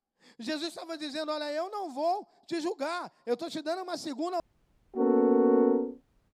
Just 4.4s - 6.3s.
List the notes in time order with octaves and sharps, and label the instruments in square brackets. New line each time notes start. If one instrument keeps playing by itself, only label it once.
[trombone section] A#3 B3 C#4 F#4 A4 A#4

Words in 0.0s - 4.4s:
Jesus estava dizendo: Olha, eu não vou te julgar, eu estou te dando uma segunda